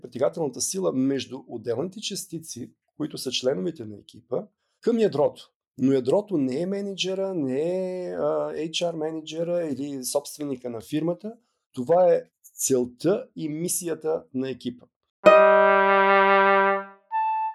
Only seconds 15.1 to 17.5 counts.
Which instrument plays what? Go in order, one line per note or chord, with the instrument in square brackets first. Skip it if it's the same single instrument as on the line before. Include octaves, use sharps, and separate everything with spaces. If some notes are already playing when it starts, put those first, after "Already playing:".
[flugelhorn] G3 [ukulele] D#5
[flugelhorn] A5